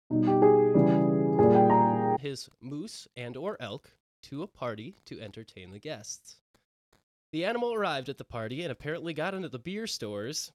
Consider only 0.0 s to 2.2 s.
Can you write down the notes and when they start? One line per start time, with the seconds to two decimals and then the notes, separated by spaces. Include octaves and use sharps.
0.10 B2 G3 D#4
0.27 G4
0.42 G#4
0.74 C#3 E3 G3
1.39 A#2 G3 G#4
1.55 G5
1.70 A#5